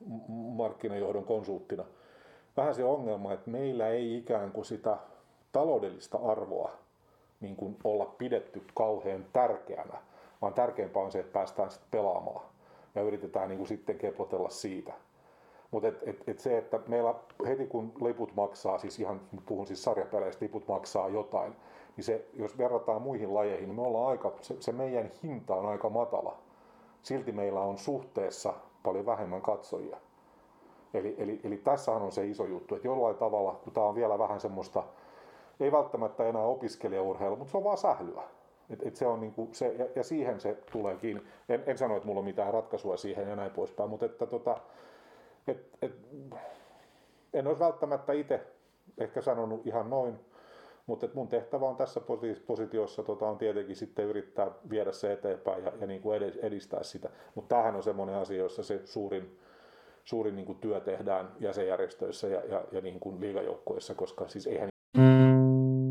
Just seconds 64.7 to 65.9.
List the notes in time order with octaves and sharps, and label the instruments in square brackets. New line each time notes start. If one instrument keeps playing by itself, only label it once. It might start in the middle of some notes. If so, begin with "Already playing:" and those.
[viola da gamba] C3